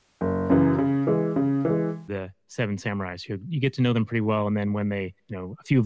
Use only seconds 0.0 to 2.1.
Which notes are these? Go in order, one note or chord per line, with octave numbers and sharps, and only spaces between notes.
F#1
F#2 C#3 E3
C#3
E3 G#3
C#3
E3 G#3